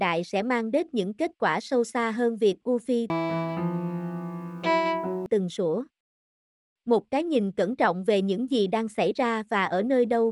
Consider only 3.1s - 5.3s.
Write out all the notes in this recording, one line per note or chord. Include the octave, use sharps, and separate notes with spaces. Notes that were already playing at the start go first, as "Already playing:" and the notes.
Already playing: E3 E4
E3
F3
F#3 E4
F#3